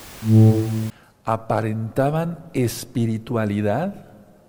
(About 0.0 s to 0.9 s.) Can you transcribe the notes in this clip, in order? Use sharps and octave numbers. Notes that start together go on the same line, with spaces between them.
A2